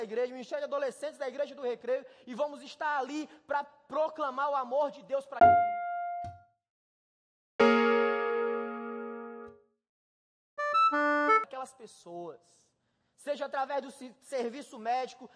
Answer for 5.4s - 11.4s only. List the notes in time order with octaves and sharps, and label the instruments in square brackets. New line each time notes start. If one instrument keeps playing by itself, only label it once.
[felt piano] F5
[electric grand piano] A#3 G#4 A#4 C#5
[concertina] D5
E6
D4
A4